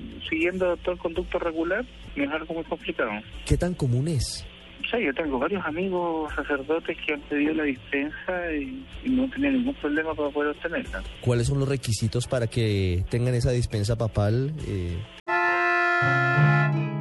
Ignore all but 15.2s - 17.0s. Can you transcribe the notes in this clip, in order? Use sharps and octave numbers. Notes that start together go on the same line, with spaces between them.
F4 E5 A5
C5 A#5
C3 C#4
D3 G#3
G#5
E4 G#4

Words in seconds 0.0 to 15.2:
siguiendo todo el conducto regular, es algo muy complicado. ¿Qué tan común es? O sea, yo tengo varios amigos sacerdotes que han pedido la dispensa y, no tienen ningún problema para poder obtenerla. ¿Cuáles son los requisitos para que tengan esa dispensa papal, eh,